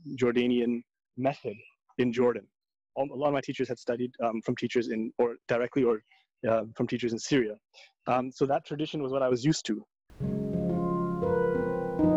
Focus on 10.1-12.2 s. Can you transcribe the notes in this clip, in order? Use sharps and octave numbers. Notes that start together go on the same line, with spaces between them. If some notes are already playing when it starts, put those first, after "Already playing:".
C#3 F#3 G#3
F3
F4
A#4 B4
C4
F3 D#4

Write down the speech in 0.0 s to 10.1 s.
Jordanian method in Jordan. A lot of my teachers had studied um, from teachers in, or directly or uh, from teachers in Syria. Um, so that tradition was what I was used to